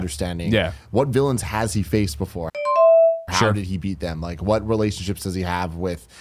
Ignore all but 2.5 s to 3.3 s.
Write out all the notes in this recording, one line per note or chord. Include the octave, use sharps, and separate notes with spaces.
D5
C6
E5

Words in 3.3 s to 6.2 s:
How Sure. did he beat them? Like what relationships does he have with,